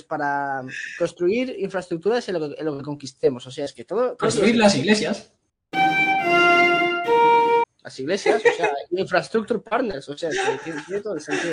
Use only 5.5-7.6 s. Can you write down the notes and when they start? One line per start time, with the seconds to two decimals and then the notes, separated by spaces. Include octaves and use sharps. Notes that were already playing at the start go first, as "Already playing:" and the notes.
5.74 G5
6.22 F4 F5
7.06 A#4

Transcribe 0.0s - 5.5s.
para construir infraestructuras en lo, que, conquistemos. O sea, es que todo. Construir las iglesias.